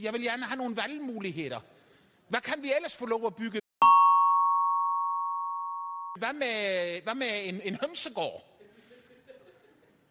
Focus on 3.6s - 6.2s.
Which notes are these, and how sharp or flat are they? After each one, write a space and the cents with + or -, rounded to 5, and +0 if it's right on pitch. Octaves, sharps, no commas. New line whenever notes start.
A#5 +0 C#6 +0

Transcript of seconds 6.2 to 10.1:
Hvad med, hvad med en, en hønsegård?